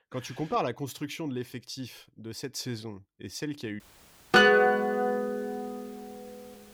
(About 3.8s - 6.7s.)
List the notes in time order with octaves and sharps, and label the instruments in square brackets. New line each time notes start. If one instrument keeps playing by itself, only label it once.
[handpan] G#3 F#4 [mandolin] B3 F#6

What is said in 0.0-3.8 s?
Quand tu compares la construction de l'effectif de cette saison et celle qui a eu